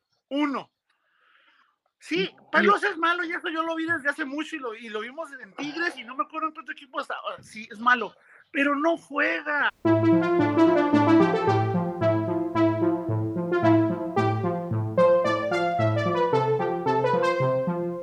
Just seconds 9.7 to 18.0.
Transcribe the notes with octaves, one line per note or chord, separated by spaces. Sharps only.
A2 E4
E4
F3
F4
A2 D4
E4
F3
D4
A2 D4
E4
F3 G4
A4
A2 G4
F3
A2 E4
F3
A2 E4
F3
A2
F3
F4
A2 E4
F3
A2 G4
F3
A2
F3 C5
A2 D5
F3 F5
A2 E5
D5
F3
B4
C3 A4
F3 G4
C3 A4
B4
F3
C5
C3
F3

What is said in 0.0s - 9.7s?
uno. Sí, Palos es malo y eso yo lo vi desde hace mucho y lo, y lo vimos en Tigres y no me acuerdo en qué otro equipo está. Sí, es malo, pero no juega.